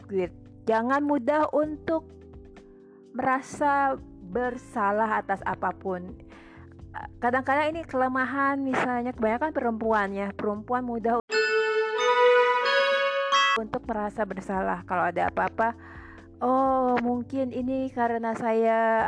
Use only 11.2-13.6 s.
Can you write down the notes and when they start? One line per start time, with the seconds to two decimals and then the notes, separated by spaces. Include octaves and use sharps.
11.31 A4 F#6 A6 E7
11.98 B4 D#6 A6 C#7
12.65 C#5 C#6 F#6 A6 D#7 F#7
13.32 C#6 E6 G#6 B6 E7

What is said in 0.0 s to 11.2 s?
guilt. Jangan mudah untuk merasa bersalah atas apa pun kadang-kadang ini kelemahan misalnya kebanyakan perempuan ya perempuan mudah